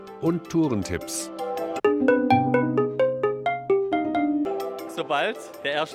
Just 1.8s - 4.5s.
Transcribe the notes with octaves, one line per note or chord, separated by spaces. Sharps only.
D4 G#4
C4
B4
B3
C3 G5
B3
B4
D#4
D#4 G#4
C5
G#4
F5
G4
D#4 F5
D#4
D4 F5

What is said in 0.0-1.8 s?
und Tourentipps.